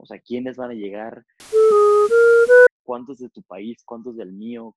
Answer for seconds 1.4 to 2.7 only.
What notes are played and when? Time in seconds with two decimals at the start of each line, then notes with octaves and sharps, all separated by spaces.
1.53 A4
1.72 G#4
2.10 A#4
2.48 B4